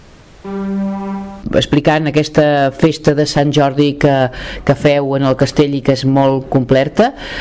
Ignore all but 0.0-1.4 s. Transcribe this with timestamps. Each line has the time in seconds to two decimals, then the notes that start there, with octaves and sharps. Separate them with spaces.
0.44 G3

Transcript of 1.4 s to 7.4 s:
explicant aquesta festa de Sant Jordi que, que feu en el castell i que és molt completa